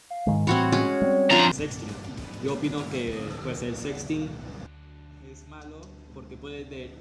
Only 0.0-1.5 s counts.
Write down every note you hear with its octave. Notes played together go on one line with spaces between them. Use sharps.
F5
G#2 D#3 G#3
A2 E3 G3 C4 F#4 C#5 B5
G#3 C#4 F#4 C#5
G3 C4
F2 D4 F4 C5 A#5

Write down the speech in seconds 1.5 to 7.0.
sexting. Yo opino que pues el sexting es malo porque puede, de-